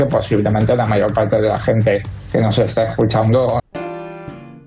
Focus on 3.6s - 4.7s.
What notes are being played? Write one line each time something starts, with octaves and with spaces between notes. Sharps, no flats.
E3 G3 D4 F4
C#3 E3 A#3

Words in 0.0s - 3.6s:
posiblemente la mayor parte de la gente que nos está escuchando